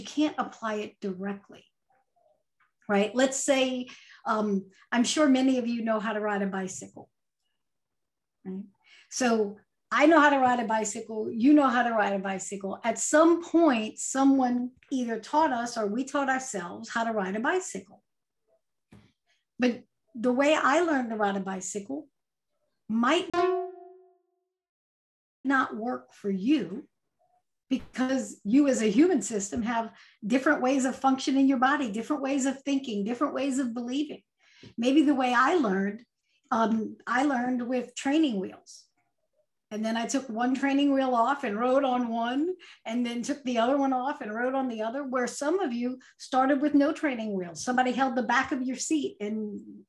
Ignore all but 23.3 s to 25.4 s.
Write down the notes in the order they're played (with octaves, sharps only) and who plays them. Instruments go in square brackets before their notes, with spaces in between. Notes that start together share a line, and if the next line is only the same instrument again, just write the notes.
[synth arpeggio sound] F4 F#4